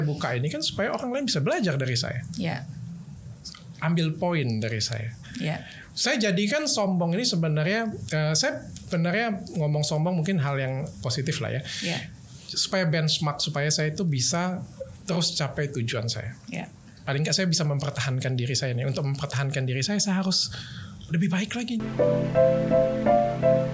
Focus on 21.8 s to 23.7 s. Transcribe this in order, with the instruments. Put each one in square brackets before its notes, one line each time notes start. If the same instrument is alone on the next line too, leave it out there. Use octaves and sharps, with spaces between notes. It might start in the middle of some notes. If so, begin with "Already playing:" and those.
Already playing: [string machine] C3 E3 A3
[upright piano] B4 D5
C5 E5
C5 E5
D5 F5
C5 E5